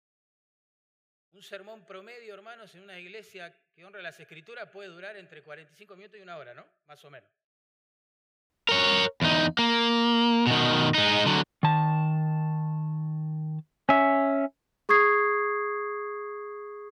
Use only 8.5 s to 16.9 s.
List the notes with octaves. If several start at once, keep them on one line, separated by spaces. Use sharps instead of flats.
A#4 C#5
E2 D#4
A#3
B2 D#3
G#3 D#4
D3 F#3
D#3 A5
C#4 E5
G#4 C#6 D#6 G#6 C7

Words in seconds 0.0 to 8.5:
Un sermón promedio, hermanos, en una iglesia que honra las escrituras puede durar entre 45 minutos y una hora, ¿no? Más o menos.